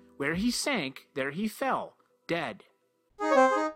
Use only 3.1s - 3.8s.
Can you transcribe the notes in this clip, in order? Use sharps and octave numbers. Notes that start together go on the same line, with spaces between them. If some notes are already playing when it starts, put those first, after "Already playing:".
D#4 G#4
C#5
C4 C5
G#4
D#4